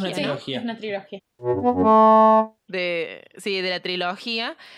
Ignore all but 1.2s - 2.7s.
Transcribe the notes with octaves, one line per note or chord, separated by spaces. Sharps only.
B2
G2
B3
F#2
A3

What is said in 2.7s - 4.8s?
De, sí, de la trilogía.